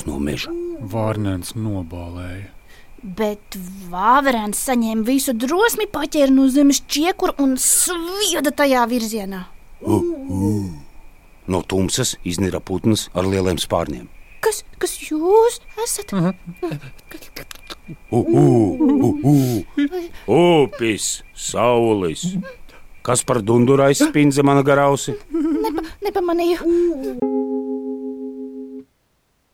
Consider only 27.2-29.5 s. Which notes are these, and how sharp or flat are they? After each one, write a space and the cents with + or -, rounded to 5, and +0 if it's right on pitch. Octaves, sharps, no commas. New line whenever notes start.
C4 +0 G#4 +0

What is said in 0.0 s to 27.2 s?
no meža. Vārnēns nobālēja. Bet vāverēns saņēma visu drosmi, paķēra no zemes čiekuru un svieda tajā virzienā. No tumsas iznira putns ar lieliem spārniem. Kas, kas jūs esat? U. Upis, saulis. Kas par dunduru aizspindza mana garausi? Nepa, nepamanīju.